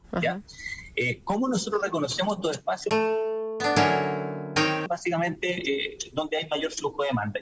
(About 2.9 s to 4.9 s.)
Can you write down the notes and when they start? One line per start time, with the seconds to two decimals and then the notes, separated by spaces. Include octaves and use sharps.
2.91 A3
3.60 B3 D4
3.76 D3 F#3 A#3 C#4 D#4 E4
4.56 D#3 C4 D#4 C#5 G5